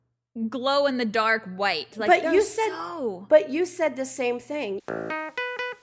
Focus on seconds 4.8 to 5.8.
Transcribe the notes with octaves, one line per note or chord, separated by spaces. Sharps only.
A1
D#4
B4
B4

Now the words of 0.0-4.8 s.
glow in the dark white. Like, But you said- so. But you said the same thing.